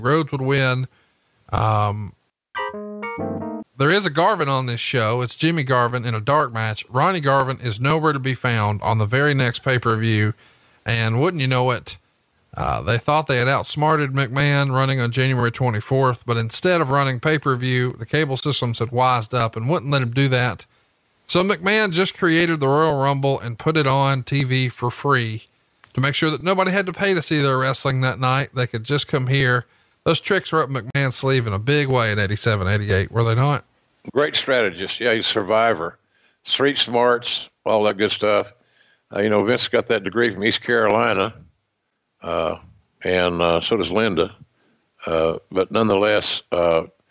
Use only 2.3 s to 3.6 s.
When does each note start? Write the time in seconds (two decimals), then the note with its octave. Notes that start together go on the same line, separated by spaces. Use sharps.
2.55 G#4 C5 A#5 B5 D6 G6
2.74 G#3
3.02 A#4 A#5 D6 C#7
3.18 G2 D#3 F3 A3 A#3 C4
3.40 A3 A#3 D#4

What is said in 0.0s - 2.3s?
Rhodes would win. Um,